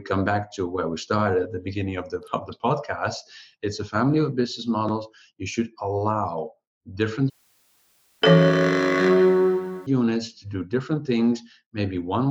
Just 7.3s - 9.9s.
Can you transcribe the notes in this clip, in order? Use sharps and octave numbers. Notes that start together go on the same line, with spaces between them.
F#2 E3 A4
F#3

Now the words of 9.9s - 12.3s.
units to do different things. Maybe one